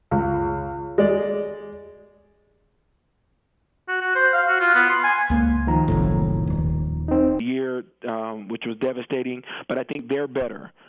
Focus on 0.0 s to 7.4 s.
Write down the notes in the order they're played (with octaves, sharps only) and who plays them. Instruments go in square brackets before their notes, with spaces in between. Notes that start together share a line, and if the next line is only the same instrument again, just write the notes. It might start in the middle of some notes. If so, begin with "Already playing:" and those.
[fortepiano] C#2
G#3 D5
[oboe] F#4
F#4
C5
F5
F#4
F4
B3
C6
G#5
[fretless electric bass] C#2 A#3
[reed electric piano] D#3 F3 A#5
[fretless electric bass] F#1 C2 A2
D#1
[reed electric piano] C4 D#4